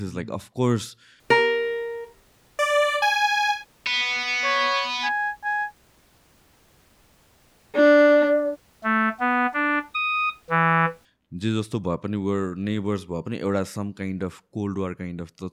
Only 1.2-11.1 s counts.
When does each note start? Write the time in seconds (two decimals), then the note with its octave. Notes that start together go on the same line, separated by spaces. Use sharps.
1.30 A#4
2.59 D5
3.02 G#5
3.87 B3
4.44 C#5
5.03 G#5
5.44 G#5
7.75 D4 D5
8.84 A3
9.20 B3
9.54 D4
9.94 D#6
10.50 E3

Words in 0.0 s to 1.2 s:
इज लाइक अफकोर्स